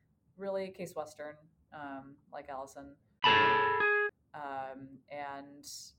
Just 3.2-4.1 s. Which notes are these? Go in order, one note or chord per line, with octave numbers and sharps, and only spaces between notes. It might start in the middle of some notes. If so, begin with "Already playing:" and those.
G#4 A4 A5 B5
G#4